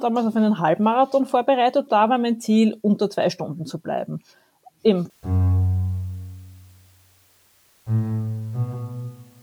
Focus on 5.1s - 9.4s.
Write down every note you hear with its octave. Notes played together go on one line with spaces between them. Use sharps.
F#2
A2
B2